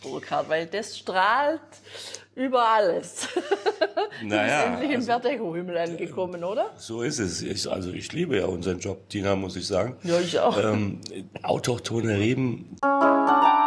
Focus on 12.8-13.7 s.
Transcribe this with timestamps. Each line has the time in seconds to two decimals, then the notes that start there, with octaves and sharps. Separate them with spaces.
12.83 C#4
13.01 G#3 C#4 E4
13.27 D4 F#5
13.42 G5 A5 A#5